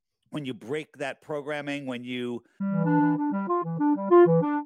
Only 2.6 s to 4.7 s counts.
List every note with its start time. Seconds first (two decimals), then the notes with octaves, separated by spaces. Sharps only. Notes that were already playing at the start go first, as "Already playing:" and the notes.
Already playing: G3
2.69 E3
2.85 D4
3.01 E3
3.16 D4
3.32 G3
3.48 F4
3.63 E3
3.79 D4
3.95 G3
4.11 F4
4.26 E3
4.42 D4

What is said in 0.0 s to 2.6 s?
when you break that programming, when you